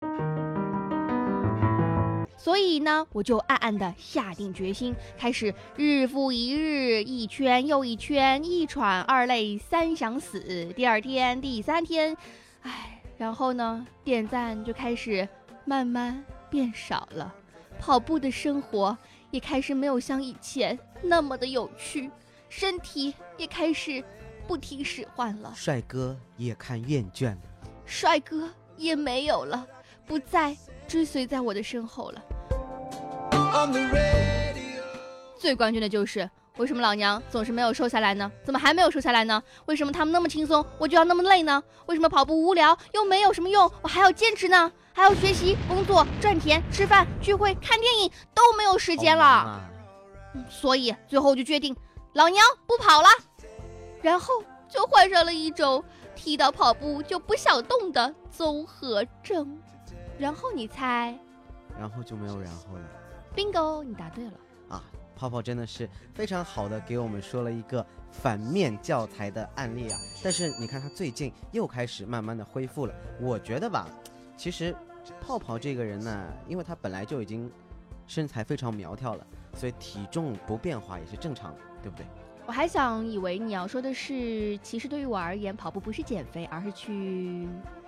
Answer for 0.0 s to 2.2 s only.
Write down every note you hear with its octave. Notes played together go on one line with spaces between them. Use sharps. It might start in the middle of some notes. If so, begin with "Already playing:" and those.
D#4
D#3
D#4
G3
G3
D#4
B3
G3
A2
A2
E3
A2